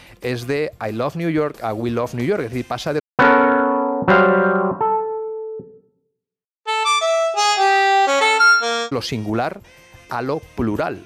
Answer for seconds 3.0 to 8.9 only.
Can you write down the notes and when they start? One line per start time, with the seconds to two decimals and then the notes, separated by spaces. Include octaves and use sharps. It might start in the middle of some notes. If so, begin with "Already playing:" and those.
3.19 B3 C#4 A4 A#4
4.08 F#3 G3 C5 F5
4.81 A4
6.67 A4
6.85 D6
7.01 E5
7.36 G#4
7.59 G4
8.07 C#4
8.21 A4
8.40 F6
8.62 A#3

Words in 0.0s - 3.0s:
es de I love New York a We love New York, es decir, pasa de